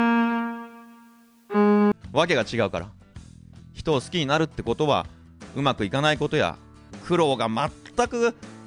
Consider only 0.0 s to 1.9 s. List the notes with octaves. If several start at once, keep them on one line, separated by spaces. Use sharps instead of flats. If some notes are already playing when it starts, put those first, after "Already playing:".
Already playing: A#3
G#3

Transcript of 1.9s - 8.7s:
わけが違うから。人を好きになるってことは、うまくいかないことや、苦労が全く